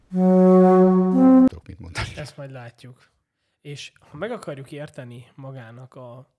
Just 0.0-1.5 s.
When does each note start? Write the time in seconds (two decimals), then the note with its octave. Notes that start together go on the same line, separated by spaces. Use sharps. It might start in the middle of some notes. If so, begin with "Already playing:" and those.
0.12 F#3
1.12 C4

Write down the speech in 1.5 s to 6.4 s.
tudok mit mondani. Ezt majd látjuk. És ha meg akarjuk érteni magának a,